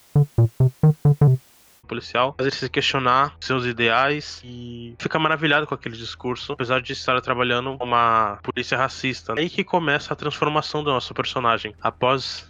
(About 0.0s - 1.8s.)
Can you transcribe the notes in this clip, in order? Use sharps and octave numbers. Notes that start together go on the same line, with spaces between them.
D3
A#2
C3
D#3
D3
D3
C3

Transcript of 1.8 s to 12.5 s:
policial, fazer se questionar seus ideais e fica maravilhado com aquele discurso, apesar de estar trabalhando uma polícia racista. É aí que começa a transformação do nosso personagem. Após